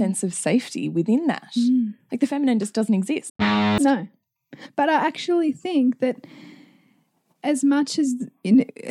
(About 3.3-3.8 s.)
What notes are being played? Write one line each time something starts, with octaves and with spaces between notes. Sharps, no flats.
G#2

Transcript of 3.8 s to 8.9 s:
No. But I actually think that as much as in,